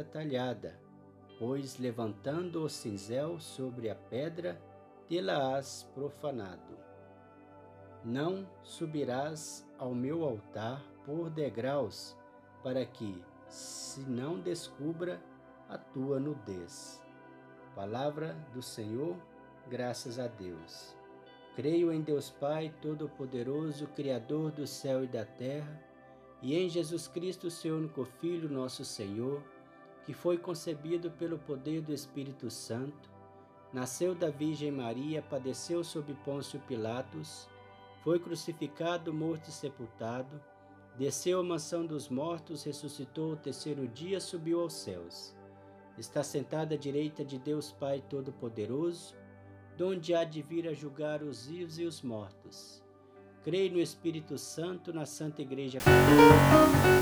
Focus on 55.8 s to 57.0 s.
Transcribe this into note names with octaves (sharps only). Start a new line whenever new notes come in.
F#1 F#4
D3
A#4
F#1
F#2 D#4
F#1
F#4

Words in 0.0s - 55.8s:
talhada, pois levantando o cinzel sobre a pedra, tê-la-ás profanado. Não subirás ao meu altar por degraus, para que, se não descubra a tua nudez. Palavra do Senhor, graças a Deus. Creio em Deus Pai Todo-Poderoso, Criador do céu e da terra, e em Jesus Cristo, seu único Filho, nosso Senhor, que foi concebido pelo poder do Espírito Santo, nasceu da Virgem Maria, padeceu sob Pôncio Pilatos, foi crucificado, morto e sepultado, desceu à mansão dos mortos, ressuscitou o terceiro dia, subiu aos céus. Está sentado à direita de Deus Pai Todo-Poderoso, donde há de vir a julgar os vivos e os mortos. Creio no Espírito Santo, na Santa Igreja